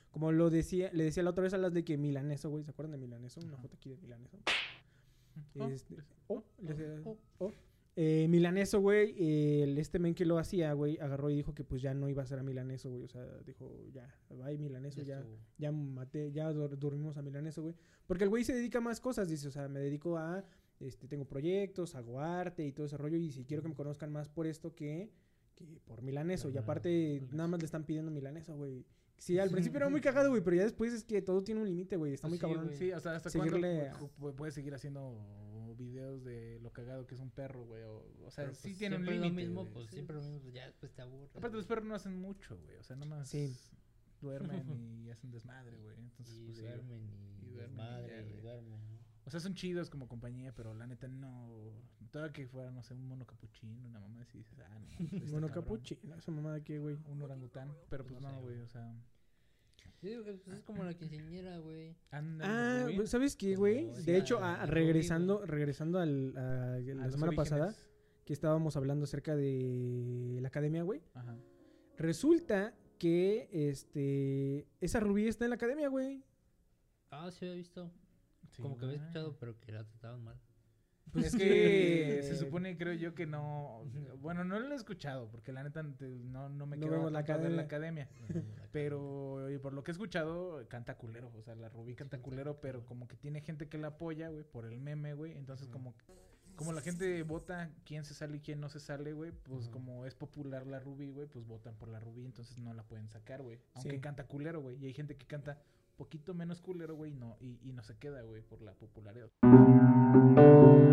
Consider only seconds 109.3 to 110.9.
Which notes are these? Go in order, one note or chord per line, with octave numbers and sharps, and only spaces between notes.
B2
C3
B2
C3
D3
C3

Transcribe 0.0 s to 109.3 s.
Como lo decía, le decía la otra vez a las de que Milaneso, güey. ¿Se acuerdan de Milaneso? Una foto aquí de Milaneso. Oh, Este, pues, oh, decía- oh. Eh, Milaneso, güey, eh, este men que lo hacía, güey, agarró y dijo que pues ya no iba a ser a Milaneso, güey. O sea, dijo, ya, bye Milaneso, Ya ya, maté, ya dor- dormimos a Milaneso, güey. Porque el güey se dedica a más cosas, dice, o sea, me dedico a, este, tengo proyectos, hago arte y todo ese rollo. Y si quiero que me conozcan más por esto que, que por Milaneso. Y aparte, nada más le están pidiendo Milaneso, güey. Sí, al principio era muy cagado, güey, pero ya después es que todo tiene un límite, güey. Está muy Pues sí, cabrón. güey. Sí, o sea, hasta Seguirle cuándo pu- pu- puedes seguir haciendo videos de lo cagado que es un perro, güey. O, o sea, Pero, sí pues, tiene un siempre límite. lo mismo, güey, pues sí. siempre lo mismo, pues ya después te aburres. Aparte, los perros no hacen mucho, güey. O sea, nomás Sí. duermen y hacen desmadre, güey. Entonces, y pues, sí, duermen y, y duermen y desmadre ya, y duermen, ¿no? O sea, son chidos como compañía, pero la neta no. Todavía que fuera, no sé, un mono capuchino, una mamá así dices, ah, no. cabrón. capuchino, esa mamada aquí, güey. Un orangután. Pero pues No no, sé, güey, o sea. Que, pues, es como la quinceañera, güey. Anda, Ah, pues, ¿sabes qué, güey? De hecho, a- la regresando, regresando al, a, A la semana pasada, que estábamos hablando acerca de la academia, güey. Ajá. Resulta que este esa rubí está en la academia, güey. Ah, sí había visto. Sí, como que había escuchado, pero que la trataban mal. Pues es que se supone, creo yo, que no. Bueno, no lo he escuchado, porque la neta no, no me No quedo la ver la academia. Pero y por lo que he escuchado, canta culero. O sea, la Rubí canta culero, pero como que tiene gente que la apoya, güey, por el meme, güey. Entonces, como, como la gente vota quién se sale y quién no se sale, güey, pues como es popular la Rubí, güey, pues votan por la Rubí, entonces no la pueden sacar, güey. Aunque Sí. canta culero, güey. Y hay gente que canta poquito menos culero, güey, y no, y, y no se queda, güey, por la popularidad,